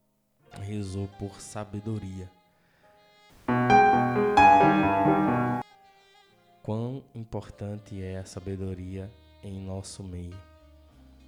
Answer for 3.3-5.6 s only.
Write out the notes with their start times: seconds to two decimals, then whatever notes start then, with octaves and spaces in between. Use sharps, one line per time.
3.48 B2
3.70 G#3 G5
3.93 B2
4.16 G#3
4.37 G2 G#5
4.60 D#3 G3
4.83 G2
5.05 D#3 G3
5.28 B2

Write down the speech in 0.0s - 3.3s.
rezou por sabedoria